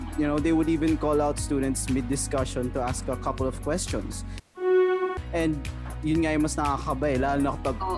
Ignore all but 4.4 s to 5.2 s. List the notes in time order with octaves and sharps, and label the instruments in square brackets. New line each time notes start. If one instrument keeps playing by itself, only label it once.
[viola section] F#4